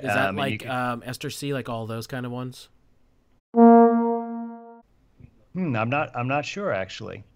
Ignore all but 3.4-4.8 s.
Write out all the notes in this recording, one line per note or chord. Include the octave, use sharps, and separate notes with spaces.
A#3